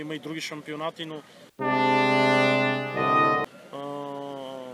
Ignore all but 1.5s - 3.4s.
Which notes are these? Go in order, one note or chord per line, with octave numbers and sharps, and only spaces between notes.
C3 G3 G#3 D4
C2 A2 D3 D#5